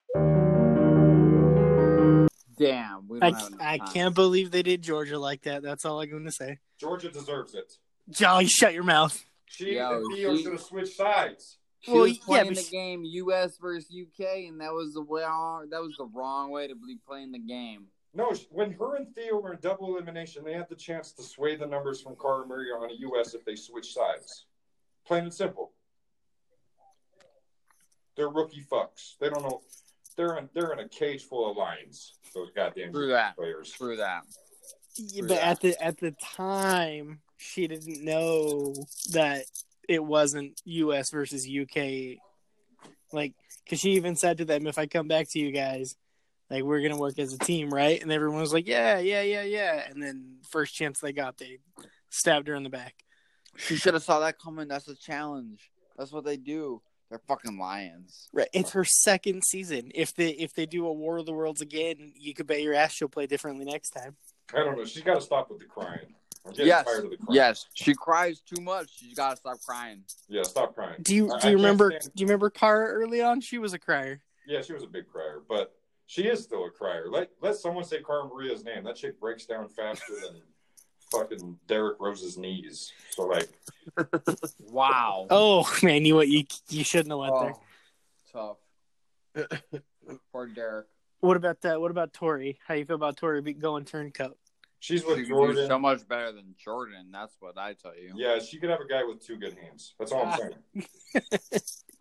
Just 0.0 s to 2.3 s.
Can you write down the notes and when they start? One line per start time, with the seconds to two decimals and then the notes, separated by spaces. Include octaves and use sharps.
0.09 B4
0.14 D#2 D5
0.34 F#3
0.54 A#3
0.76 D#3
0.95 D#2
1.13 F#3 F#4
1.21 G#4
1.29 A#4
1.37 D#2 B4
1.56 G#3
1.78 D#4
1.97 D#3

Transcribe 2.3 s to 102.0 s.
Damn. We I, don't have enough I can't believe they did Georgia like that. That's all I'm going to say. Georgia deserves it. Jolly, shut your mouth. She Yo, and Theo she- should have switched sides. She Well, was yeah, playing but the she- game U.S. versus U.K. and that was the wrong. That was the wrong way to be playing the game. No, when her and Theo were in double elimination, they had the chance to sway the numbers from Cara Maria on a US if they switch sides. Plain and simple. They're rookie fucks. They don't know. They're in, they're in a cage full of lions. Those goddamn True that. players. True that. Yeah, True but that. at the at the time, she didn't know that it wasn't U.S. versus U.K. Like, because she even said to them, "If I come back to you guys, like we're gonna work as a team, right?" And everyone was like, "Yeah, yeah, yeah, yeah." And then first chance they got, they stabbed her in the back. She should have saw that coming. That's a challenge. That's what they do. They're fucking lions. Right, it's her second season. If they if they do a War of the Worlds again, you could bet your ass she'll play differently next time. I don't know. She's got to stop with the crying. I'm getting Yes. tired of the crying. Yes. She cries too much. She's got to stop crying. Yeah, stop crying. Do you I- do you can't remember stand- do you remember Cara early on? She was a crier. Yeah, she was a big crier, but she is still a crier. Let let someone say Cara Maria's name. That chick breaks down faster than fucking Derrick Rose's knees. So like, Wow. Oh man, you what you you shouldn't have went oh. there. Oh, tough. Poor Derrick. What about that? What about Tori? How you feel about Tori be- going turncoat? she's She with could do Jordan. so much better than Jordan. That's what I tell you. Yeah, she could have a guy with two good hands. That's all I'm ah. saying.